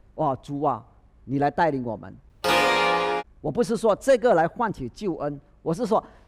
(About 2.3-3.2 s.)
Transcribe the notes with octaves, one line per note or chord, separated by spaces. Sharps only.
F3 A#3 B3 D4 F4 G#4 G#5 A#5